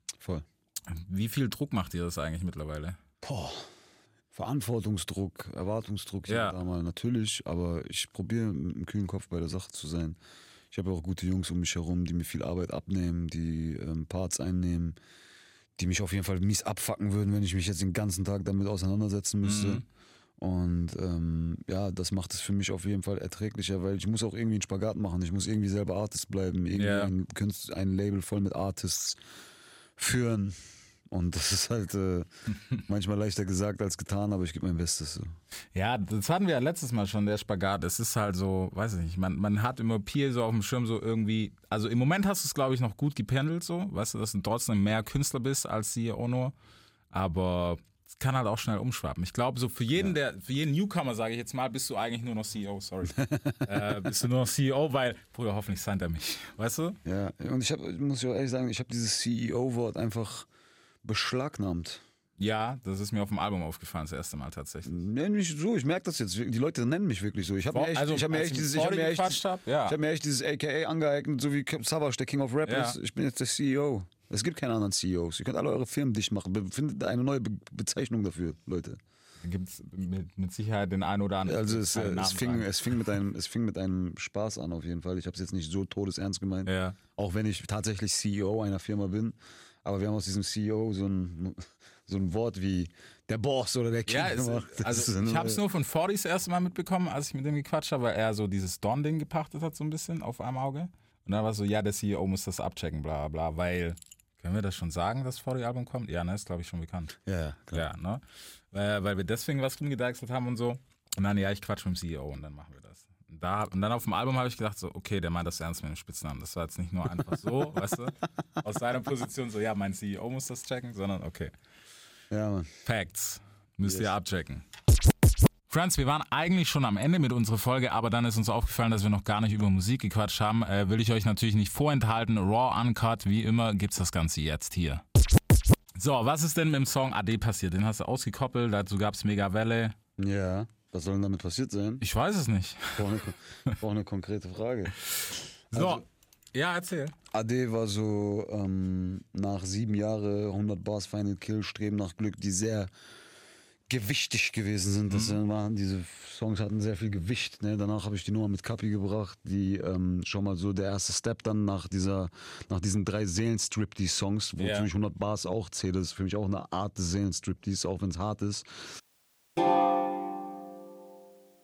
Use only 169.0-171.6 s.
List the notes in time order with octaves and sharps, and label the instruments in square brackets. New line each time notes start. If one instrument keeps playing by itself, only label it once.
[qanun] F3 G3 D4 C6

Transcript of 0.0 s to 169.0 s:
Voll. Wie viel Druck macht dir das eigentlich mittlerweile? Boah. Verantwortungsdruck, Erwartungsdruck Ja. da mal natürlich, aber ich probiere mit einem kühlen Kopf bei der Sache zu sein. Ich habe auch gute Jungs um mich herum, die mir viel Arbeit abnehmen, die ähm, Parts einnehmen, die mich auf jeden Fall mies abfacken würden, wenn ich mich jetzt den ganzen Tag damit auseinandersetzen müsste. Und ähm, ja, das macht es für mich auf jeden Fall erträglicher, weil ich muss auch irgendwie einen Spagat machen. Ich muss irgendwie selber Artist bleiben, irgendwie Ja. ein, Künst- ein Label voll mit Artists führen. Und das ist halt äh, manchmal leichter gesagt als getan, aber ich gebe mein Bestes. So. Ja, das hatten wir ja letztes Mal schon, der Spagat. Es ist halt so, weiß ich nicht, man, man hat immer Piel so auf dem Schirm so irgendwie, also im Moment hast du es, glaube ich, noch gut gependelt so, weißt du, dass du trotzdem mehr Künstler bist als CEO nur, aber kann halt auch schnell umschwappen. Ich glaube, so für jeden, der, für jeden Newcomer, sage ich jetzt mal, bist du eigentlich nur noch CEO, sorry. äh, bist du nur noch CEO, weil, Bruder, hoffentlich signed er mich, weißt du? Ja, und ich habe, muss ich auch ehrlich sagen, ich habe dieses CEO-Wort einfach beschlagnahmt. Ja, das ist mir auf dem Album aufgefallen, das erste Mal tatsächlich. Nenn mich so, ich merke das jetzt. Die Leute nennen mich wirklich so. Ich habe mir echt, Also, ich hab mir echt dieses, ich habe mir echt, hab, ja. ich hab mir echt dieses AKA angeeignet, so wie Savage, der King of Rap Ja. ist. Ich bin jetzt der CEO. Es gibt keine anderen CEOs. Ihr könnt alle eure Firmen dicht machen. Findet eine neue Be Bezeichnung dafür, Leute. Da gibt es mit, mit Sicherheit den einen oder anderen. Also es, äh, es, fing, es, fing mit einem, es fing mit einem Spaß an auf jeden Fall. Ich habe es jetzt nicht so todesernst gemeint. Ja. Auch wenn ich tatsächlich CEO einer Firma bin. Aber wir haben aus diesem CEO so ein, so ein Wort wie der Boss oder der King Ja, es, gemacht. Das also ich habe es nur von 40 das erste Mal mitbekommen, als ich mit dem gequatscht habe, weil er so dieses Don-Ding gepachtet hat, so ein bisschen auf einem Auge. Und dann war so, ja, der CEO muss das abchecken, bla bla, weil, können wir das schon sagen, dass 40-Album kommt? Ja, ne, ist glaube ich schon bekannt. Ja, klar. Ja, ne? Weil, weil wir deswegen was rumgedeichselt haben und so. Und dann, ja, ich quatsch mit dem CEO und dann machen wir das. Und, da, und dann auf dem Album habe ich gedacht, so, okay, der meint das ernst mit dem Spitznamen. Das war jetzt nicht nur einfach so, weißt du, aus seiner Position so, ja, mein CEO muss das checken, sondern okay. Ja, Mann. Facts. Müsst ihr abchecken. Friends, wir waren eigentlich schon am Ende mit unserer Folge, aber dann ist uns aufgefallen, dass wir noch gar nicht über Musik gequatscht haben. Äh, will ich euch natürlich nicht vorenthalten. Raw Uncut, wie immer, gibt's das Ganze jetzt hier. So, was ist denn mit dem Song AD passiert? Den hast du ausgekoppelt, dazu gab's mega Welle. Ja, was soll denn damit passiert sein? Ich weiß es nicht. Brauche eine, konkrete Frage. So, ja, erzähl. AD war so ähm, nach sieben Jahren 100 Bars Final Kill, Streben nach Glück, die sehr gewichtig gewesen sind. Das waren, diese Songs hatten sehr viel Gewicht. Ne? Danach habe ich die Nummer mit Kapi gebracht, die ähm, schon mal so der erste Step dann nach dieser, nach diesen drei Seelenstriptease-Songs, wozu Ja. ich 100 Bars auch zähle. Das ist für mich auch eine Art des Seelenstriptease, auch wenn es hart ist.